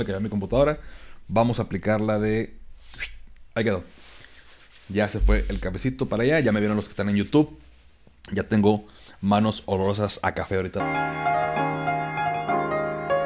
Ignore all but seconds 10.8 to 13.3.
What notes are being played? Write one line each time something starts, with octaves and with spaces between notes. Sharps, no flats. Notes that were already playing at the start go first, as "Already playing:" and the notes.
Already playing: D#2 D#3 C#4 F5
G#5
F5
D#5
F5
D#2 D#3 C#4 G#5
F5
G#5
F5
G#5
D#2 D#3 G#3 C#4 F4 F5
D#5
C#5